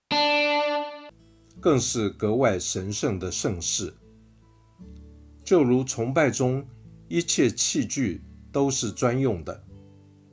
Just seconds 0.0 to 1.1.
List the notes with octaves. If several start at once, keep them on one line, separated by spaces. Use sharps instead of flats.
D4